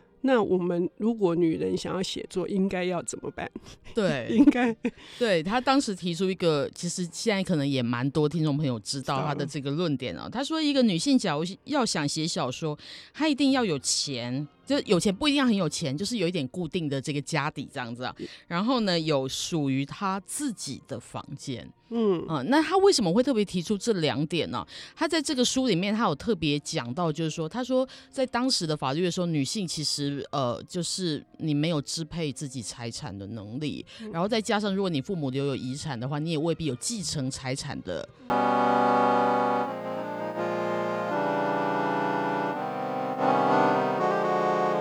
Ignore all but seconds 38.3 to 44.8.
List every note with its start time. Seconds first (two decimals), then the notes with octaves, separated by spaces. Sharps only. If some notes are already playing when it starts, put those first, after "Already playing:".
Already playing: B2 G3 B3 C#4
39.65 A#2 F3 G#3 C4
39.84 C4
39.96 D#4
40.01 D4
40.19 D#4
40.38 F4
41.10 C#3 E3 G3 D4
42.54 C3 D#3 G3 B3 C4
43.20 D4
43.26 C#4
43.50 D4
43.74 D#4
43.98 D3 F3 G#3 F#4
44.10 G4
44.23 F#4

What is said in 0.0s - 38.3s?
那我们如果女人想要写作，应该要怎么办？对， 应该对他当时提出一个，其实现在可能也蛮多听众朋友知道他的这个论点啊。他说，一个女性假如要想写小说，她一定要有钱。就有钱不一定要很有钱，就是有一点固定的这个家底这样子啊。然后呢，有属于他自己的房间，嗯啊、呃，那他为什么会特别提出这两点呢？他在这个书里面，他有特别讲到，就是说，他说在当时的法律的时候，女性其实呃，就是你没有支配自己财产的能力，然后再加上如果你父母留有遗产的话，你也未必有继承财产的。